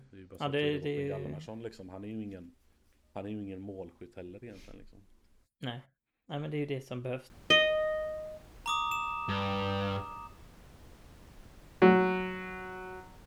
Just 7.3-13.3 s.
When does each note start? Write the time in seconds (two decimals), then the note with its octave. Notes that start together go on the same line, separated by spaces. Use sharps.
7.50 D#5
8.66 A#5 D6 D#6
8.91 E7
9.28 G2
11.82 F#3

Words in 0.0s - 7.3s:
Det är ju bara så ja, det, det, Hjalmarsson liksom. Han är ju ingen han är ju ingen målskytt heller egentligen liksom. Nej. Nej men det är ju det som behövs.